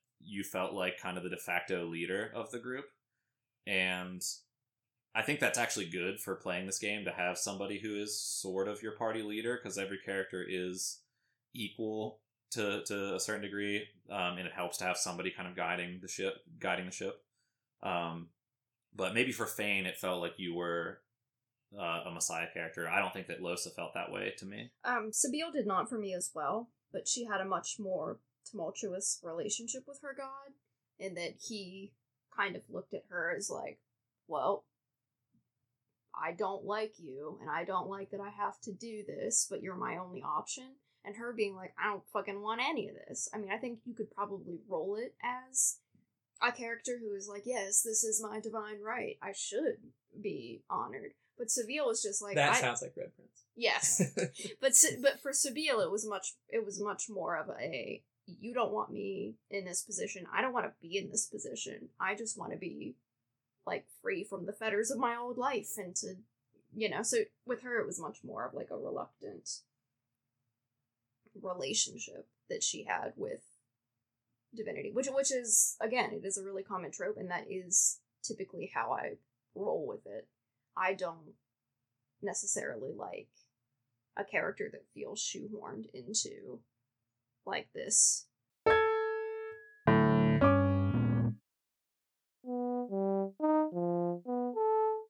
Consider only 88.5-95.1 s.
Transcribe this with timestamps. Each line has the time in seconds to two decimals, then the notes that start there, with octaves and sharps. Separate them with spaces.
88.66 A4 G#6
89.87 A2 D3 F#3 A3
90.41 G2 C#4 D6
90.94 A#2 G#3 B3
92.47 B3
92.90 G3
93.41 D#4
93.73 F3
94.27 B3
94.56 A4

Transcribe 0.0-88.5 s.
you felt like kind of the de facto leader of the group. And I think that's actually good for playing this game to have somebody who is sort of your party leader because every character is equal to to a certain degree, um, and it helps to have somebody kind of guiding the ship, guiding the ship. Um, but maybe for Fane, it felt like you were uh, a Messiah character. I don't think that Lohse felt that way to me. Um, Sebille did not for me as well, but she had a much more tumultuous relationship with her god, in that he kind of looked at her as like, well, I don't like you, and I don't like that I have to do this, but you're my only option. And her being like, I don't fucking want any of this. I mean, I think you could probably roll it as a character who is like, yes, this is my divine right. I should be honored. But Sebille was just like, that I, sounds like Red Prince. yes, but but for Sebille, it was much it was much more of a you don't want me in this position. I don't want to be in this position. I just want to be like free from the fetters of my old life and to you know. So with her, it was much more of like a reluctant relationship that she had with divinity, which which is again, it is a really common trope, and that is typically how I roll with it. I don't necessarily like a character that feels shoehorned into like this